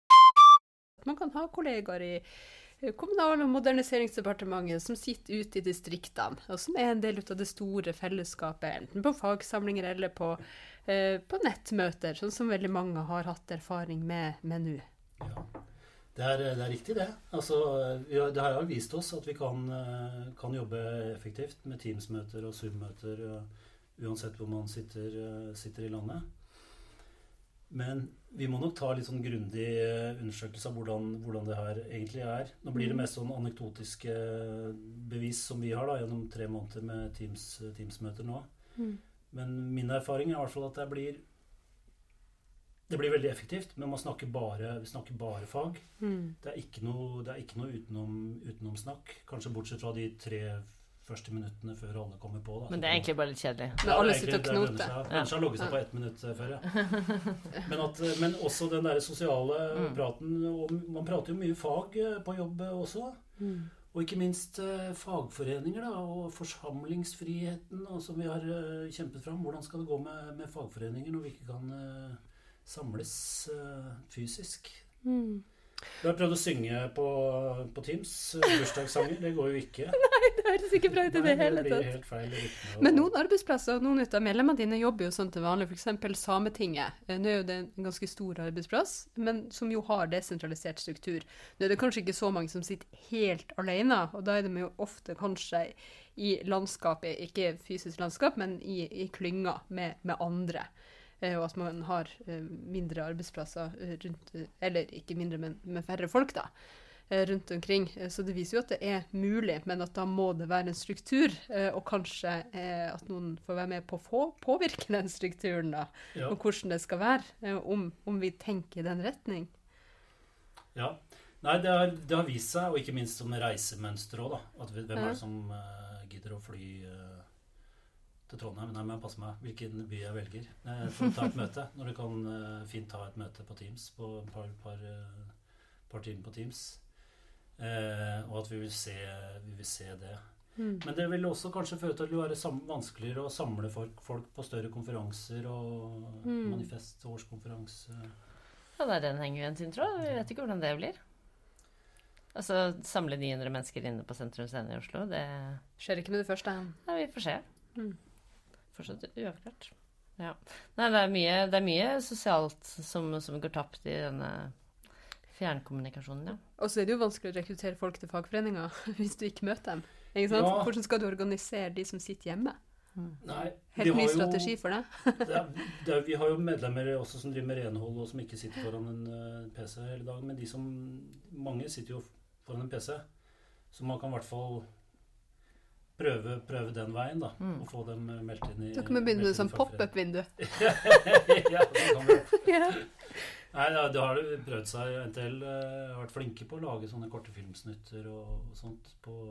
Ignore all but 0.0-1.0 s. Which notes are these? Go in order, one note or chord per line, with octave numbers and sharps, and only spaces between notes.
C6
D6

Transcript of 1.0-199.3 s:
At man kan ha kollegaer i eh, Kommunal- og moderniseringsdepartementet som sitter ute i distriktene, og som er en del av det store fellesskapet, enten på fagsamlinger eller på, eh, på nettmøter, sånn som veldig mange har hatt erfaring med, med nå. Ja. Det er, det er, riktig, det. Altså, det har jo vist oss at vi kan, eh, kan jobbe effektivt med Teams-møter og Zoom-møter uansett hvor man sitter, eh, sitter, i landet. Men vi må nok ta litt sånn grundig eh, undersøkelse av hvordan, hvordan, det her egentlig er. Nå blir det mm. mest sånn anekdotiske bevis som vi har da, gjennom tre måneder med Teams-møter Teams nå. Mm. Men min erfaring er i hvert fall at det blir det blir veldig effektivt, men man snakker bare, vi snakker bare fag. Mm. Det er ikke noe, er ikke noe utenom, utenomsnakk. Kanskje bortsett fra de tre første minuttene før alle kommer på. Da. Men det er egentlig bare litt kjedelig. Ja, alle sitter og knoter. Kanskje har logget seg på ett minutt før, ja. Men, at, men også den der sosiale Mm. praten. Og man prater jo mye fag eh, på jobb eh, også. Mm. Og ikke minst eh, fagforeninger da, og forsamlingsfriheten da, som vi har eh, kjempet fram. Hvordan skal det gå med, med fagforeninger når vi ikke kan eh, samles eh, fysisk? Mm. Du har prøvd å synge på, på Teams eh, bursdagssanger. Det går jo ikke. Nei, Det høres ikke bra ut i det hele tatt. Men noen arbeidsplasser og noen av medlemmene dine jobber jo sånn til vanlig, f.eks. Sametinget. Eh, Nå er jo det en ganske stor arbeidsplass, men som jo har desentralisert struktur. Nå er det kanskje ikke så mange som sitter helt alene, og da er de jo ofte kanskje i landskapet, ikke fysisk landskap, men i, i klynger med, med andre. Eh, Og at man har eh, mindre arbeidsplasser eh, rundt Eller ikke mindre, men med færre folk, da rundt omkring. Så det viser jo at det er mulig, men at da må det være en struktur. Og kanskje at noen får være med på å få påvirke den strukturen, da. Ja. Og hvordan det skal være. Om, om vi tenker i den retning. Ja. Nei, det har, det har vist seg, og ikke minst som reisemønster òg, da. At hvem er det som gidder å fly til Trondheim? Nei, men pass meg hvilken by jeg velger for å ta et møte. Når du kan eh, fint ta et møte på Teams på et par, par, eh, par timer på Teams. Eh, og at vi vil se, vi vil se det. Mm. Men det vil også kanskje føre til at det vil være vanskeligere å samle folk, folk på større konferanser og Mm. manifest, årskonferanse. Ja, det er den henger jo en sin tråd. Vi vet ikke hvordan det blir. Altså, samle 900 mennesker inne på Sentrum Scene i Oslo, det Skjer ikke med det første. Nei, vi får se. Mm. Fortsatt uavklart. Ja. Nei, det er mye, det er mye sosialt som, som går tapt i denne fjernkommunikasjonen, ja. Og så er det jo vanskelig å rekruttere folk til fagforeninger hvis du ikke møter dem. Ikke sant? Ja. Hvordan skal du organisere de som sitter hjemme? Nei, Helt ny jo- strategi for det. det er, det er, vi har jo medlemmer også som driver med renhold, og som ikke sitter foran en uh, PC hele dagen. Men de som Mange sitter jo foran en PC, så man kan i hvert fall prøve, prøve den veien, da. Mm. Og få dem eh, meldt inn i Da kan begynne med sånn pop-up-vindu. ja, det kan vi. ja. Nei, da, det har prøvd seg. NTL eh, har vært flinke på å lage sånne korte filmsnutter og, og sånt på,